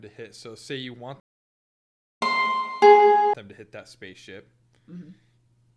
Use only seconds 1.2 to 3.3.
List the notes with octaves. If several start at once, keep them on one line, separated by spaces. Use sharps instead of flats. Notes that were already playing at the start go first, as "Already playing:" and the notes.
C6
G#4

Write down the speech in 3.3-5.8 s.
them to hit that spaceship, Mhm.